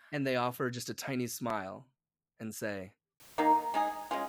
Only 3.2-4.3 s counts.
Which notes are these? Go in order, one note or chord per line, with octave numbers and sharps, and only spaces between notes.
D#3 A#3 D#4
G#3 D#4 G#4
G#3 C#4 F4 G#4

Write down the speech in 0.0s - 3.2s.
and they offer just a tiny smile and say,